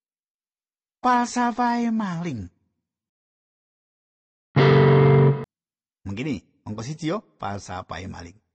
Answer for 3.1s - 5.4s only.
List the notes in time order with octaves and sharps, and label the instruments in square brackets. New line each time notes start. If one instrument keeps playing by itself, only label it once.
[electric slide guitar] C#3 A#3 E4 G4 A4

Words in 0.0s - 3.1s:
Falsafahe maling.